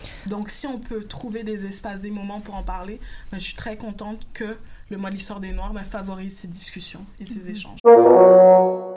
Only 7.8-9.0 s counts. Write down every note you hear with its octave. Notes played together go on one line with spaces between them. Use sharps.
A#3
A#2
B2
F#3